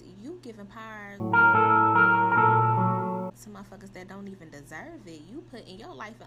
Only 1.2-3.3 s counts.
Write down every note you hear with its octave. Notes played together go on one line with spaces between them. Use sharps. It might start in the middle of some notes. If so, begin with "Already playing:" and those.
Already playing: A2 F#3
A#4
A2 A4
F#3 A#4
A#4
A#2 A4
F#3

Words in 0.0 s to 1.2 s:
you giving power